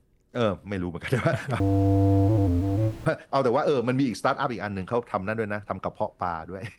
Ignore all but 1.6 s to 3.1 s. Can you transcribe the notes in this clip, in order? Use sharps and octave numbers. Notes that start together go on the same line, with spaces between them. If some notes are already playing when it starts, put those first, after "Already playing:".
Already playing: G2
A2
G2
F2
G2
A2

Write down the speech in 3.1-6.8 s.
เอาแต่ว่าเออมันมีอีกสตาร์ทอัพอีกอันหนึ่งเขาทำนั่นด้วยนะทำกระเพาะปลาด้วย